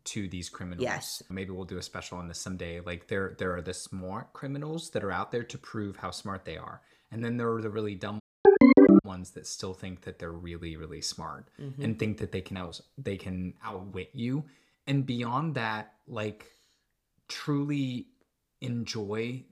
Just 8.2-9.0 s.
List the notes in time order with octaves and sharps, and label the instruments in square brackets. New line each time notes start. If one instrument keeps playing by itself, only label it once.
[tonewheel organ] G4 G#4
B3 C#4 C6
C#4 D4 G4 B4
G3 D4 E4